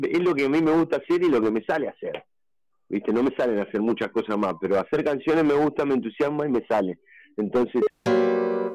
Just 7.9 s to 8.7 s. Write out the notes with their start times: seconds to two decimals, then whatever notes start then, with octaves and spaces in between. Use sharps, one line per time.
8.06 F#3 G3 A#3 B4 C5